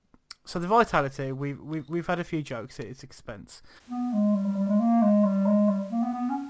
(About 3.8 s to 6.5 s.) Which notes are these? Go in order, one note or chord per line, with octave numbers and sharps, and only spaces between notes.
B3
G#3
G3
G3
G3
G#3
A#3
G#3
G3
G#3
G3
A#3
B3
B3
C#4